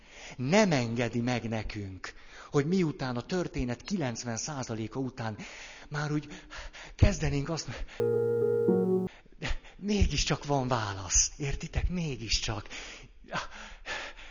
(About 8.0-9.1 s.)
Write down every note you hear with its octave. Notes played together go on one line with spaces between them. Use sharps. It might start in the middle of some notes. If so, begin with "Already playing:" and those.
Already playing: A#2 G#4 A#4
G#4
G#4
F#3
F#4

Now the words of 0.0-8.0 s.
Nem engedi meg nekünk, hogy miután a történet 90%-a után már úgy kezdenénk azt,